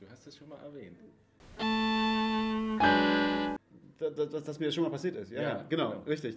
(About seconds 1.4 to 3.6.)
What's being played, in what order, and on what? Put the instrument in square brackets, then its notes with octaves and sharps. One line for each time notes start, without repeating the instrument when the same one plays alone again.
[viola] A3 [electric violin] A5
[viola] F#3 G#3 [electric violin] D4 B4 [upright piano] G#5 G6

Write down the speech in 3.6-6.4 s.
Dass, dass, dass mir das schon mal passiert ist. Ja, Ja, genau, genau. richtig.